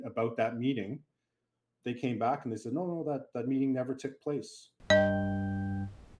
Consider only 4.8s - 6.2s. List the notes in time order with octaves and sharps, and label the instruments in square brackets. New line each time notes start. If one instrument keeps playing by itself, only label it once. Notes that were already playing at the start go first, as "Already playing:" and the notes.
[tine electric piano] G2 G5 G6 [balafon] D#5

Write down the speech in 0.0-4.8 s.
about that meeting, they came back and they said, no, no, that, that meeting never took place.